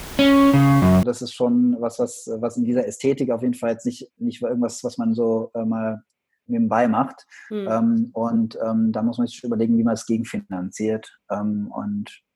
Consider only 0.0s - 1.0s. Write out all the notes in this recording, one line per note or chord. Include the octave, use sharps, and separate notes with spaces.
C#4
C#3
F#2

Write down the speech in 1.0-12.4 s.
das ist schon was, was, was in dieser Ästhetik auf jeden Fall jetzt nicht, nicht irgendwas, was man so äh, mal nebenbei macht. Mhm. Ähm, und ähm, da muss man sich überlegen, wie man es gegenfinanziert. Ähm, und